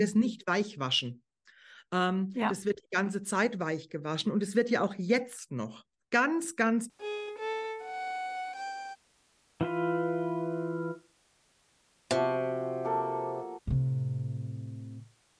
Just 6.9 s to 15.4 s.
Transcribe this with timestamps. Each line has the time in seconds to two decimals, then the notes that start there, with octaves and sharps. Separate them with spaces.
7.00 G#4
7.39 A4
7.85 F#5
8.57 G5
9.61 E3 F4 B4
12.11 C3 F3 F#4
12.85 A#3 A4
13.67 A2 C3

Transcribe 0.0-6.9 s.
das nicht weichwaschen. Ähm, ja. Das wird die ganze Zeit weich gewaschen und es wird ja auch jetzt noch ganz, ganz